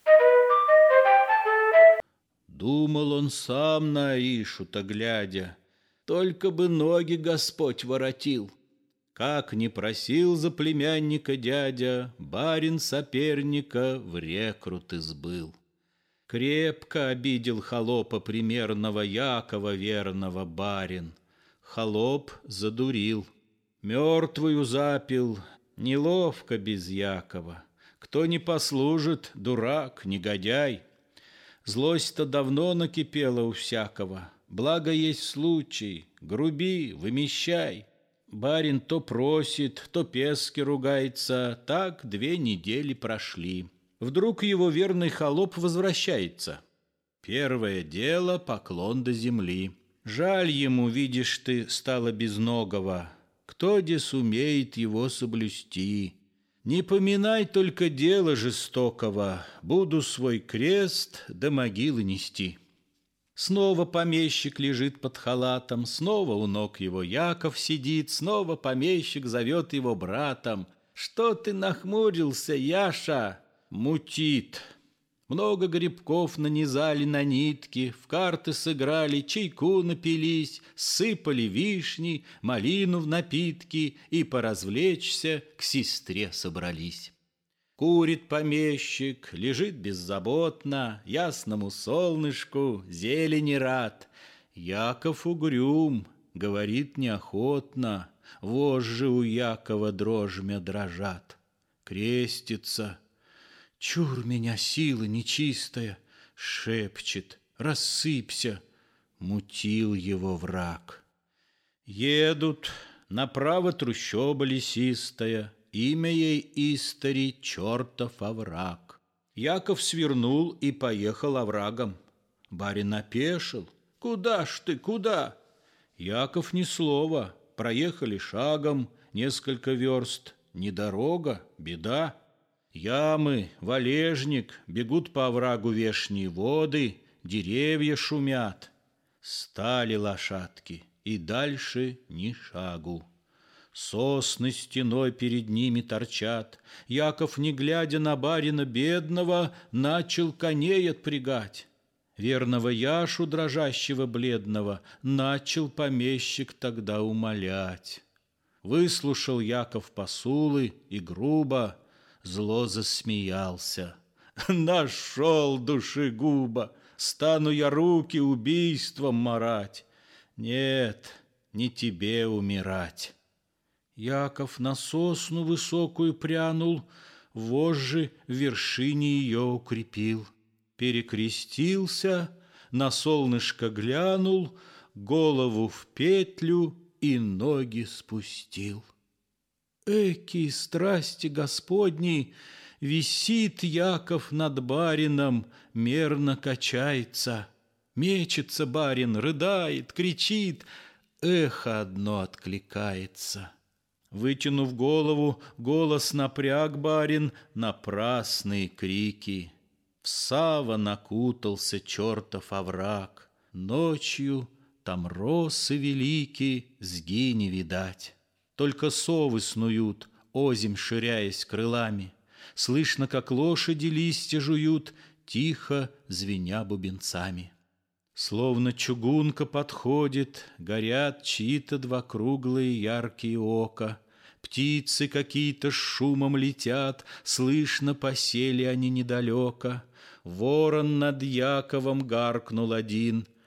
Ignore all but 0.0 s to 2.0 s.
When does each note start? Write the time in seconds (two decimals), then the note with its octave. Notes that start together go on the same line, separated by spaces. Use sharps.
0.07 D#5
0.19 B4
0.50 D6
0.68 D#5
0.90 C5
1.05 G5
1.28 A5
1.45 A4
1.73 E5